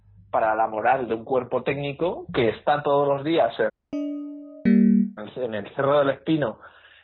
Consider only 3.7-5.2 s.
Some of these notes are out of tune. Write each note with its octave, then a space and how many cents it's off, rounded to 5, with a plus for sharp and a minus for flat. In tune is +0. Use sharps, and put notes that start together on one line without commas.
D4 -20 D#5 +0
G3 +0 A#3 +0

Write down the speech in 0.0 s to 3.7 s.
para la moral de un cuerpo técnico que está todos los días